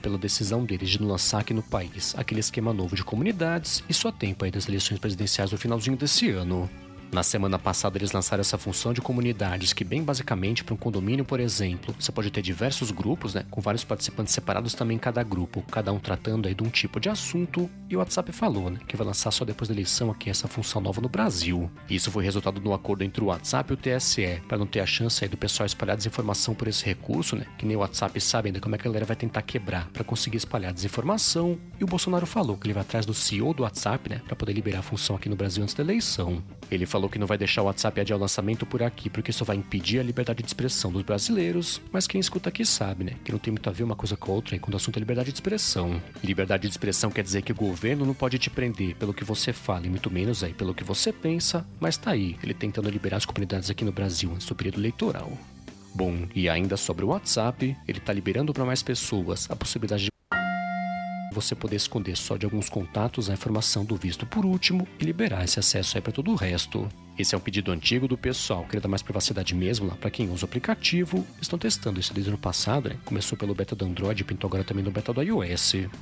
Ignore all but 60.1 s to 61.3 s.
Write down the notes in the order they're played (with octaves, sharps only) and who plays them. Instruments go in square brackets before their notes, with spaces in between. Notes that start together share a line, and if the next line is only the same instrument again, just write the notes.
[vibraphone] F#3 [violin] F5 [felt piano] F6 A#6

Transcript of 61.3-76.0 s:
você poder esconder só de alguns contatos a informação do visto por último e liberar esse acesso aí para todo o resto. Esse é um pedido antigo do pessoal, queria dar mais privacidade mesmo lá para quem usa o aplicativo. Estão testando isso desde o ano passado, né? Começou pelo beta do Android e pintou agora também no beta do iOS.